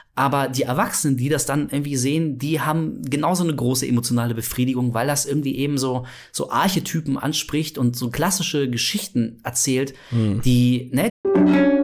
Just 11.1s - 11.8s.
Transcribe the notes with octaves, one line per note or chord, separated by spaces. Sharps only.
G4
F#2 D4 F#4
C#4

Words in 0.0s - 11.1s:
Aber die Erwachsenen, die das dann irgendwie sehen, die haben genauso eine große emotionale Befriedigung, weil das irgendwie eben so, so Archetypen anspricht und so klassische Geschichten erzählt, die, ne,